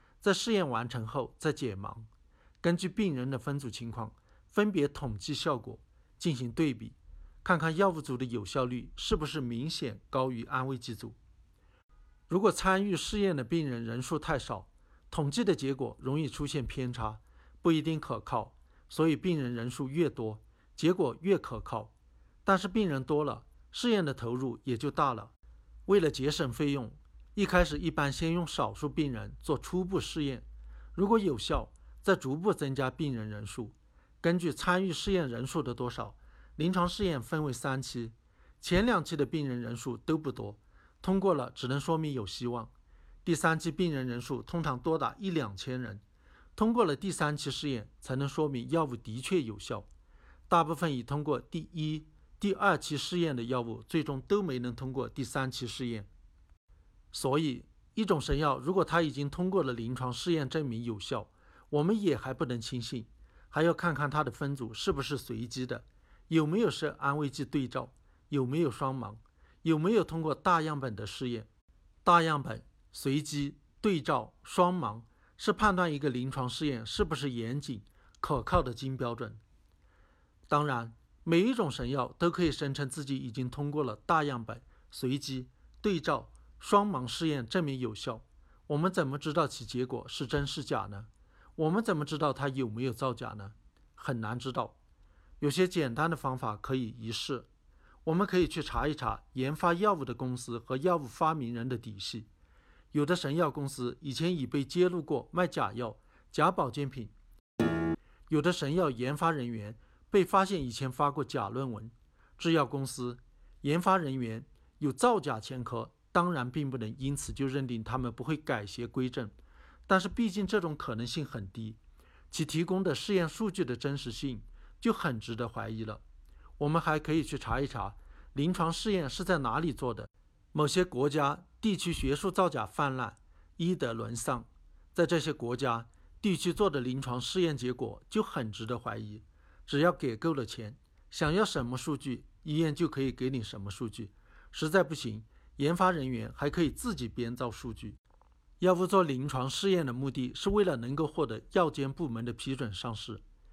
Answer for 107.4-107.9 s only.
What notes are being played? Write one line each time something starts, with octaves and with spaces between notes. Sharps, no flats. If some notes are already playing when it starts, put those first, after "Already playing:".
E2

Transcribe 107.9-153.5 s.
有的神药研发人员被发现以前发过假论文。制药公司研发人员有造假前科，当然并不能因此就认定他们不会改邪归正。但是毕竟这种可能性很低，其提供的试验数据的真实性就很值得怀疑了。我们还可以去查一查。临床试验是在哪里做的？某些国家地区学术造假泛滥，医德沦丧。在这些国家地区做的临床试验结果就很值得怀疑。只要给够了钱，想要什么数据，医院就可以给你什么数据。实在不行，研发人员还可以自己编造数据。药物做临床试验的目的是为了能够获得药监部门的批准上市。